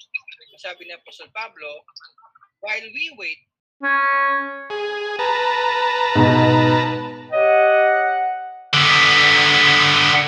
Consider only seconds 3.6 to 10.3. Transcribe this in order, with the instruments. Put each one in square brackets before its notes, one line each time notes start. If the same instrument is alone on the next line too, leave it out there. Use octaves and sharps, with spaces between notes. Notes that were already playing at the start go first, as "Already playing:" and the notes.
[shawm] C#4
[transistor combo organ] G#4
B4 A5 A#5
[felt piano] G#2 B2
[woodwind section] G4 C#5 D#5 [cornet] F#5
[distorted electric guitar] D3 B3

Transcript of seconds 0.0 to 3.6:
nasabi ni Apostle Pablo, while we wait